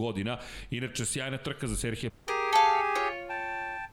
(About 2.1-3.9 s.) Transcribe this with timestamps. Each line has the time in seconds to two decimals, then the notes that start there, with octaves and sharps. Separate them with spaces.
2.28 G4 G#4 A#4 G#5
2.53 A4 F5
2.95 F4 C#5
3.29 G5 A5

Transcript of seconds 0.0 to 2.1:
godina, inače sjajna trka za Sergio